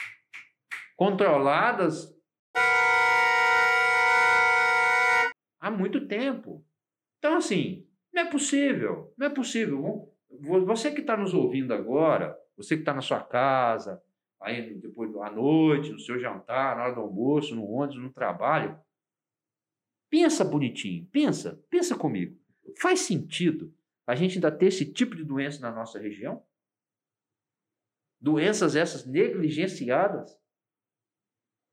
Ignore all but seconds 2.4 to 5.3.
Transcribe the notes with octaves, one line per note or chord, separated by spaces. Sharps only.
A#4 B4 F#5 A#5